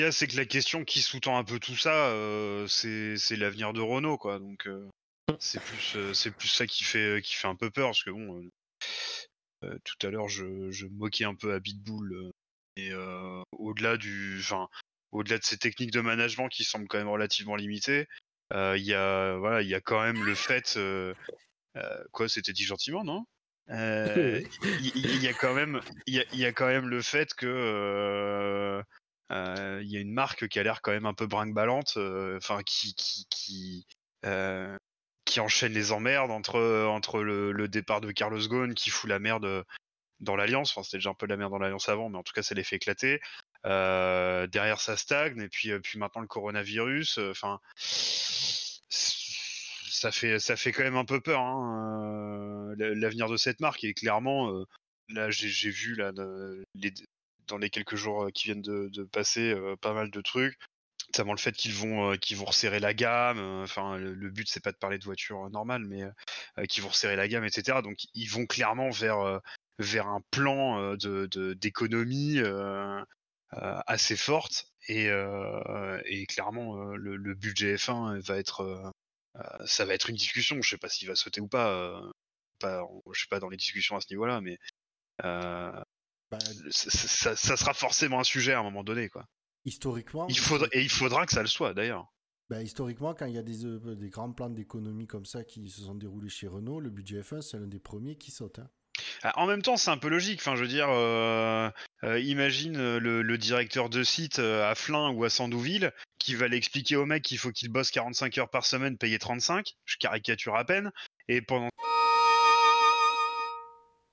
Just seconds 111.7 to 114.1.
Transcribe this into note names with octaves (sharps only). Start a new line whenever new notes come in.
A#4 D#6